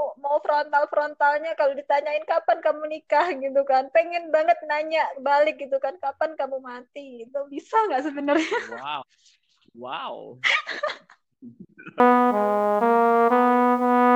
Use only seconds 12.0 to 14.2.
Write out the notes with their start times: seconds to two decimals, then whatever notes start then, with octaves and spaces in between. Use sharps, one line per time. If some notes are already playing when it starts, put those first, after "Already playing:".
Already playing: B3
12.32 G#3
12.81 A#3
13.30 B3
13.80 B3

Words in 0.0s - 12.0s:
mau frontal frontalnya kalau ditanyain kapan kamu nikah gitu kan pengen banget nanya balik gitu kan kapan kamu mati itu bisa nggak sebenarnya? Wow wow.